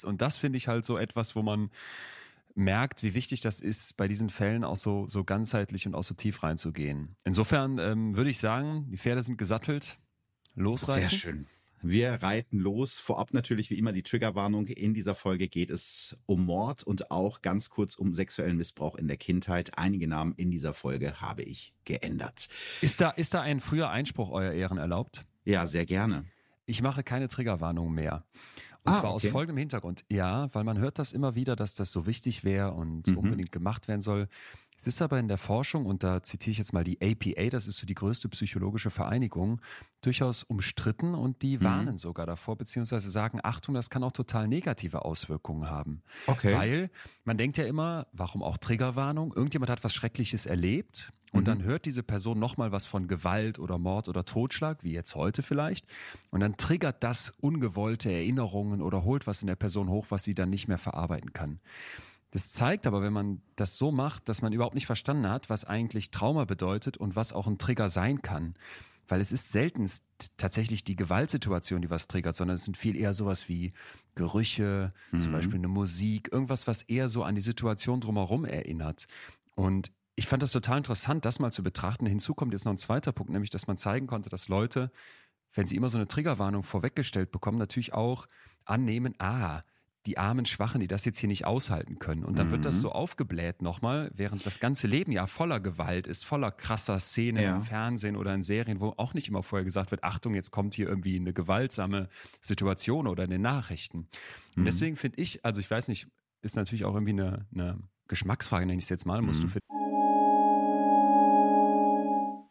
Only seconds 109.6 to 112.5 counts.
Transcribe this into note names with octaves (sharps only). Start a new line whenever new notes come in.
G#3 C#4 D4 G#5